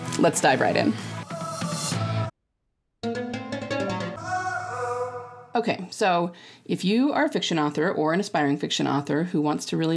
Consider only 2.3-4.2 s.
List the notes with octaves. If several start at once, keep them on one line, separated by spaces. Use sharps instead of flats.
A#3
B3
C4
C#4
C4
C#4
G3
F#3
F3